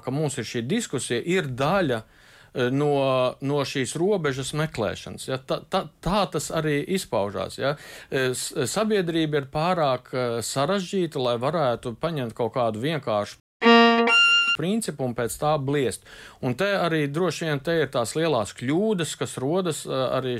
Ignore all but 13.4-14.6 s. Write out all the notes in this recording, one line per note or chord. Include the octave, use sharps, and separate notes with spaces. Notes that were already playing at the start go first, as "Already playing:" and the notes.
A#3
F6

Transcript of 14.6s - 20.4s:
principu un pēc tā bliest. Un te arī droši vien te ir tās lielās kļūdas, kas rodas arī